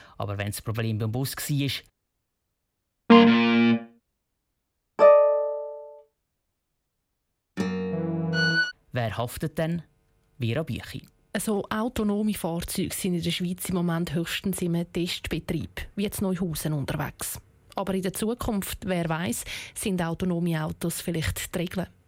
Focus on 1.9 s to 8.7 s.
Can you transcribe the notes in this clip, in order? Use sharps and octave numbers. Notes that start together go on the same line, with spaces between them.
G2 A#3 A#5 C6
A#2
A4 D5 D#5
F#2 A#3
E3
F#6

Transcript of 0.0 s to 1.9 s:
Aber wenn das Problem beim Bus war,